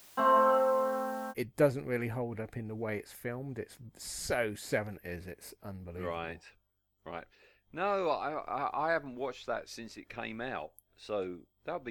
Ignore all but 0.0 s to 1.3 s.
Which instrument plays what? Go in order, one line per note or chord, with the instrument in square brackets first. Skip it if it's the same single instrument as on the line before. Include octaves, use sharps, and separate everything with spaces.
[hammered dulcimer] A3 C4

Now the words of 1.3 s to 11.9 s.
It doesn't really hold up in the way it's filmed. It's so seventies. It's unbelievable. Right. Right. No, I, I I haven't watched that since it came out, so that would be